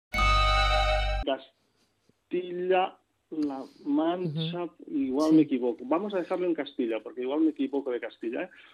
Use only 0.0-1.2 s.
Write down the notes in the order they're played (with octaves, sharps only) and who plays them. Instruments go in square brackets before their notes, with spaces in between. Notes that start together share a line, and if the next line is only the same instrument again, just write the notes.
[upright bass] G1 G3 [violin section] D#5 G5 E6 [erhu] F#5 [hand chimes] D#6 C#7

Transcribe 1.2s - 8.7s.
Castilla la Mancha, igual me equivoco. Vamos a dejarlo en Castilla, porque igual me equivoco de Castilla, ¿eh?